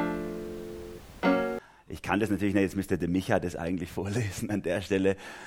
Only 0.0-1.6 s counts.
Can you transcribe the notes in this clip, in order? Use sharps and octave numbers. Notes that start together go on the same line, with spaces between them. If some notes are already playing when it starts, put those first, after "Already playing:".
Already playing: F3 A3 D4
F#3 A#3 C#4